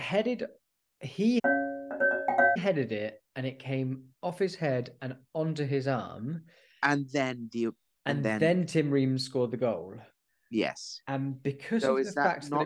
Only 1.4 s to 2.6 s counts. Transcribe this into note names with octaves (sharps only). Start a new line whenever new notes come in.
C#4 G4 C#5 F5
D#5
C#5
D#5
G5
C#5 F5